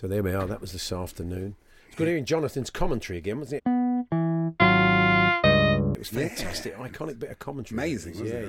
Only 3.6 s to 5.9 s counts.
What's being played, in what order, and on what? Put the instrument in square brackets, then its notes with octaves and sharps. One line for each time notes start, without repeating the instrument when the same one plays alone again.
[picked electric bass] B3
E3
[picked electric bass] G#1 F#3 [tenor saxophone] F4
[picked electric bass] C#2 G2 [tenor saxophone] D#5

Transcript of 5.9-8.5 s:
It was fantastic, yeah. iconic bit of commentary. Amazing, wasn't yeah, it?